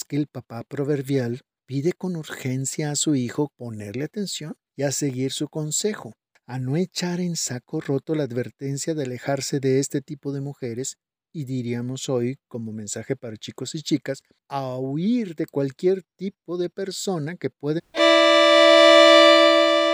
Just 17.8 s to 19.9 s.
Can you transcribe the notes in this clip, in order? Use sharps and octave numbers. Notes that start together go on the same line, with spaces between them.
E4 D5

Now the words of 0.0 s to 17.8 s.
que el papá proverbial pide con urgencia a su hijo ponerle atención y a seguir su consejo, a no echar en saco roto la advertencia de alejarse de este tipo de mujeres y diríamos hoy, como mensaje para chicos y chicas, a huir de cualquier tipo de persona que pueda